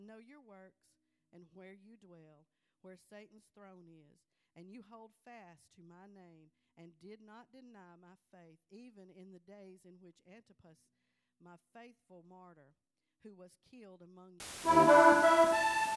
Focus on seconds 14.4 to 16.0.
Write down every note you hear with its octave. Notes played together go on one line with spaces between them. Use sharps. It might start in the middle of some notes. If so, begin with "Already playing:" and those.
D#2 E4
D4 E4
E4 E5
A5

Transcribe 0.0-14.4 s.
know your works and where you dwell, where Satan's throne is, and you hold fast to my name, and did not deny my faith, even in the days in which Antipas, my faithful martyr, who was killed among